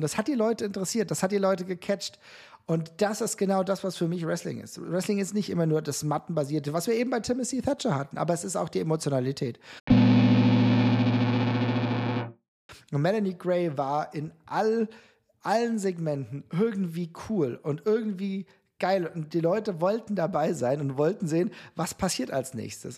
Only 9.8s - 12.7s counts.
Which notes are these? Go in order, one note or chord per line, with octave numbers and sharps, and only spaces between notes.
A#2 G3 B3 C4